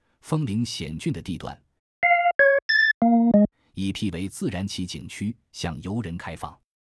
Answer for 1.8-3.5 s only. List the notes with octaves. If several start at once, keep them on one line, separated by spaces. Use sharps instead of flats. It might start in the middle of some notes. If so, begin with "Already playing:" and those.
F5
C#5
A6
A#3
G#3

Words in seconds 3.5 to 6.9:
已辟为自然奇景区，向游人开放。